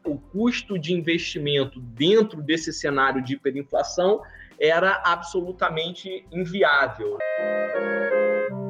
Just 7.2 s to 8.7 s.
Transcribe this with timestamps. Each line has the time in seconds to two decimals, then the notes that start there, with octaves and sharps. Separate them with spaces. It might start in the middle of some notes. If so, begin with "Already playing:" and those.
Already playing: C5 D#5
7.37 G2 F3 G#3
7.66 D#5
7.74 G2 F3 G#3 A#4 C#5
8.00 C#5
8.10 G2 F3 G#3 G#4 C5
8.48 C3 G3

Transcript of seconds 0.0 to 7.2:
o custo de investimento dentro desse cenário de hiperinflação era absolutamente inviável.